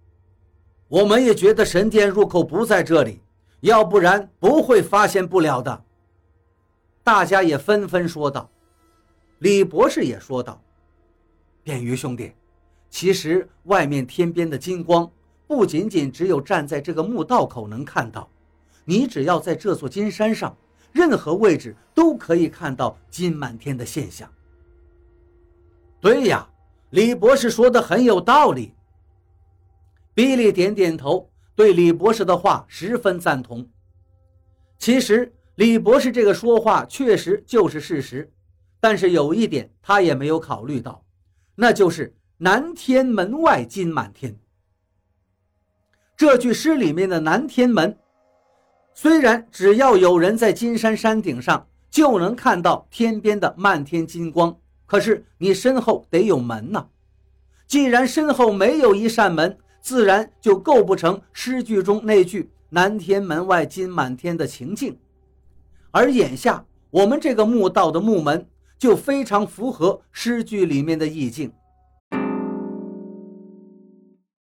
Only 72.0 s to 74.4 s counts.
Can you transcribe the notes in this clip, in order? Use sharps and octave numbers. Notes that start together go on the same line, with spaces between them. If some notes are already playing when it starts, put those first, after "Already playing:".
F#3 G#3 C4 D4